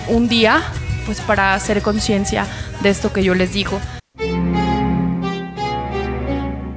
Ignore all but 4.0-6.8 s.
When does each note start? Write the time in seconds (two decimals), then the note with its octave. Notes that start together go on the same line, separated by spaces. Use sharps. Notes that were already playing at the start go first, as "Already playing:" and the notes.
4.19 C#2 C3 F3 A4
4.54 G#4
5.22 G4
5.57 C#2 B2 F#3 G#4
5.91 G4
6.26 C#4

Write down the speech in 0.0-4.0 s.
un día pues para hacer conciencia de esto que yo les digo,